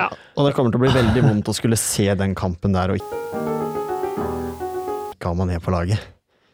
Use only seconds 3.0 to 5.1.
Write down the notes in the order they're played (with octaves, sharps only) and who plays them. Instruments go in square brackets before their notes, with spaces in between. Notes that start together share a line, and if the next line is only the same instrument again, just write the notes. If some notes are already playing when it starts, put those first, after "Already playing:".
Already playing: [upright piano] G#4
A#4
[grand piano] D#3 G3 A#3
[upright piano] A4
G#4
G#4
F#4
G4
[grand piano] E2 B2 G3 [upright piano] G#4
[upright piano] F#4
F#4
G#4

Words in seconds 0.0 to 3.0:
Og det kommer til å bli veldig vondt å skulle se den kampen der og